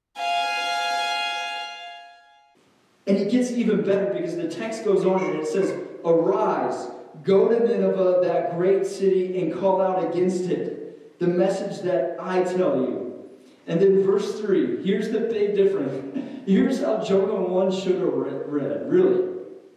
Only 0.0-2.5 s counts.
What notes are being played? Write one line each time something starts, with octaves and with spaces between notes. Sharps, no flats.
F5 G#5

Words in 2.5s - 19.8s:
And it gets even better because the text goes on and it says, Arise, go to Nineveh, that great city, and call out against it the message that I tell you. And then verse 3, here's the big difference. Here's how Jonah 1 should have read, really.